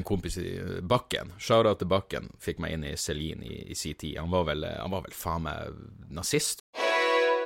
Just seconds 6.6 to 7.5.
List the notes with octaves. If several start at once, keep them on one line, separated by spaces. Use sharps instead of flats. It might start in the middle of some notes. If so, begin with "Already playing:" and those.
E4 F#4 B4 C#5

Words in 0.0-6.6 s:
en kompis i Bakken, shout til Bakken, fikk meg inn i Celine i, i sin tid. Han var vel, han var vel faen meg nazist,